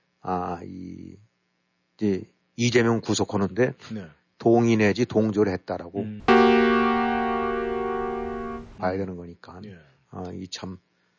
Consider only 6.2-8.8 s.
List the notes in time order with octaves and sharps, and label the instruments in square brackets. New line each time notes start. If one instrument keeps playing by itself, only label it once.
[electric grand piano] A#3 F#4 G4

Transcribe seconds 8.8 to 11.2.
봐야 되는 거니까. 예. 아, 이 참,